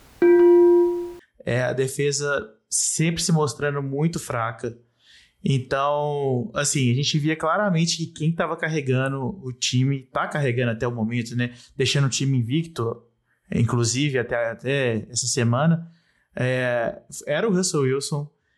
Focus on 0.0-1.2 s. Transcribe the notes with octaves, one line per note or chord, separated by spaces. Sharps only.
F4
F4